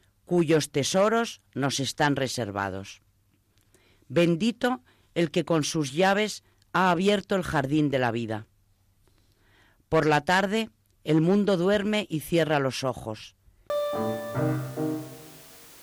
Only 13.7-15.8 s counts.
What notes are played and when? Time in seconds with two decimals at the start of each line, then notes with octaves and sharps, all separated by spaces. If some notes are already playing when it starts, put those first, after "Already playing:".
Already playing: D5
13.93 A#1 A2
14.35 C2 C3 D#3
14.76 C3 D#3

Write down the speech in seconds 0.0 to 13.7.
cuyos tesoros nos están reservados. Bendito el que con sus llaves ha abierto el jardín de la vida. Por la tarde el mundo duerme y cierra los ojos.